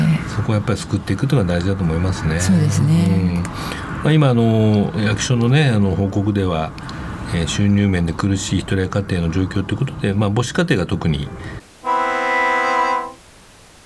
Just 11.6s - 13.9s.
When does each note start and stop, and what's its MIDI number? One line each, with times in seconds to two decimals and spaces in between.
11.85 13.11 59
11.85 13.11 60
11.85 13.11 64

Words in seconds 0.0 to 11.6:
そこをやっぱり救っていくというのが大事だと思いますね。そうですね、うん。まあ、今あの役所のねあの報告では、えー、収入面で苦しい一人家庭の状況ということで、まあ、母子家庭が特に